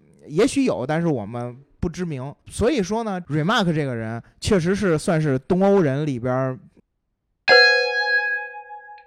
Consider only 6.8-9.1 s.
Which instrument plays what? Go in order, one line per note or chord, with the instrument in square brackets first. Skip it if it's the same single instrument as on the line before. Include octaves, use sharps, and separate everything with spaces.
[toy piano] B4 C5 F#5 [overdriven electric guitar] G#5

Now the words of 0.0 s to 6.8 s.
也许有，但是我们不知名。所以说呢，Remark 这个人确实是算是东欧人里边。